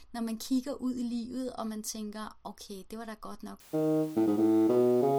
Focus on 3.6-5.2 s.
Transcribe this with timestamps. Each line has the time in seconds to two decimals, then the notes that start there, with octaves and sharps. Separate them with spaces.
3.73 D#3
4.16 A2
4.27 G#2
4.37 A2
4.69 B2
5.02 C#3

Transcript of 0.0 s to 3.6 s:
når man kigger ud i livet, og man tænker, okay, det var da godt nok